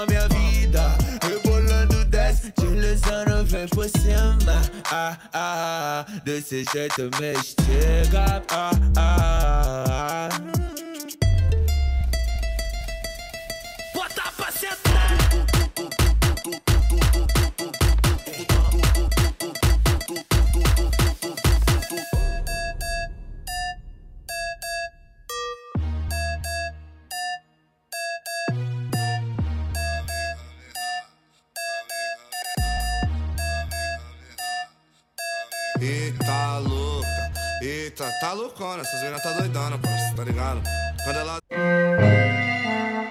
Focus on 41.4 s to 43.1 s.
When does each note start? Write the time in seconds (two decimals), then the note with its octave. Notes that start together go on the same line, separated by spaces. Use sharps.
41.51 F3 C5
41.98 G#2 C3 G#3 B3 F5
42.61 A3